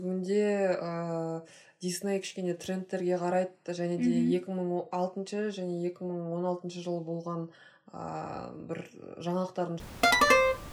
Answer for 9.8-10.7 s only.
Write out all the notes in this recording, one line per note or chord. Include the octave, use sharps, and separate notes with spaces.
F5
B5
D5
C5